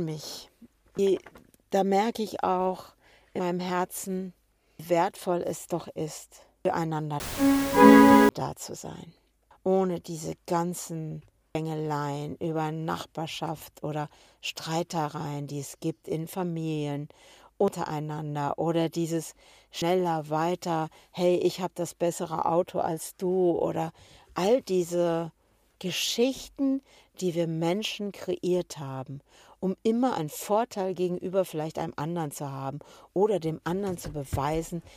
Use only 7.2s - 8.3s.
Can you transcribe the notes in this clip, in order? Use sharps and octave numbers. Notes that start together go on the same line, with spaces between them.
C#4
A3 C#4 G#4 B4